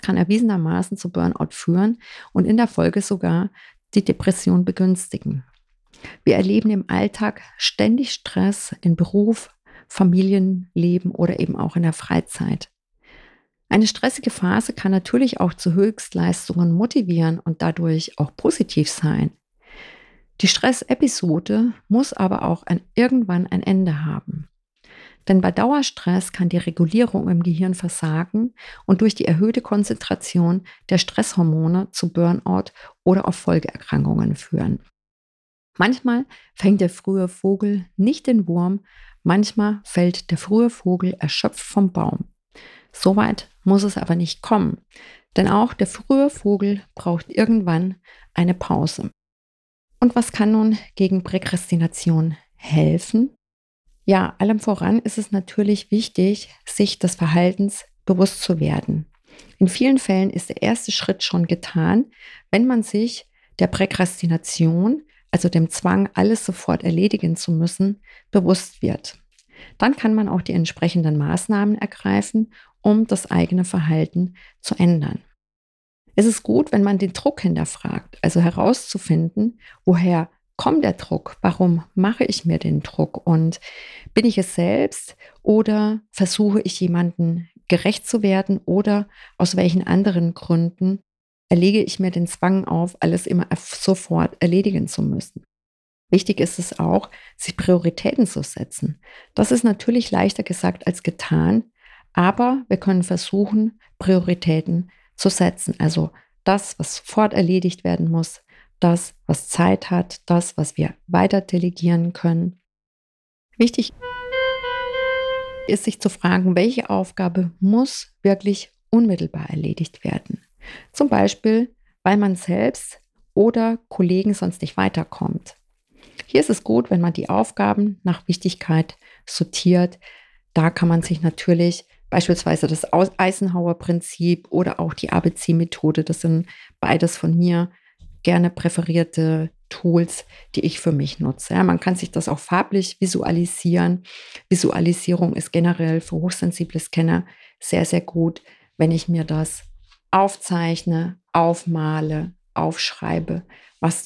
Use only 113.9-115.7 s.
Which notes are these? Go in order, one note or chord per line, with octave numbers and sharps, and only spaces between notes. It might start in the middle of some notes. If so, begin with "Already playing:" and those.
B4
C5
B4
C5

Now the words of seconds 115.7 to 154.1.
ist, sich zu fragen, welche Aufgabe muss wirklich unmittelbar erledigt werden. Zum Beispiel, weil man selbst oder Kollegen sonst nicht weiterkommt. Hier ist es gut, wenn man die Aufgaben nach Wichtigkeit sortiert. Da kann man sich natürlich beispielsweise das Eisenhower-Prinzip oder auch die ABC-Methode, das sind beides von mir gerne präferierte Tools, die ich für mich nutze. Ja, man kann sich das auch farblich visualisieren. Visualisierung ist generell für hochsensible Scanner sehr, sehr gut, wenn ich mir das aufzeichne, aufmale, aufschreibe, was